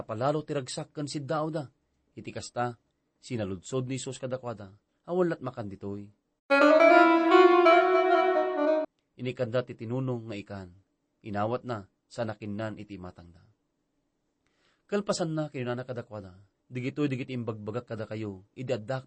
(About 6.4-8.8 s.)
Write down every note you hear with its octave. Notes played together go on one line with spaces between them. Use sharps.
C#4
D4
D#4
E4
E4 F4
F4 F#4
E4
F4 F#4
E4
F4
E4
D#4
D4
D#4